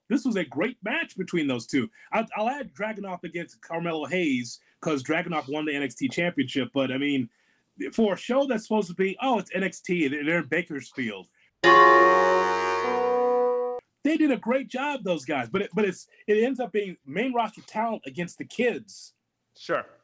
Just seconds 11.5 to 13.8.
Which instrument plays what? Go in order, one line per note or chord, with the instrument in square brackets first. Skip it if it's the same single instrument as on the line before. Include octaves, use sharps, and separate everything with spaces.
[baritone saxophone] F#2 [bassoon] F#3 [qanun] F4 G#4 B5 [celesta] C#6 A#6
[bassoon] B3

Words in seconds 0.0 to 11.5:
This was a great match between those two. I'll, I'll add Dragunov against Carmelo Hayes because Dragunov won the NXT championship. But I mean, for a show that's supposed to be, oh, it's NXT, they're in Bakersfield.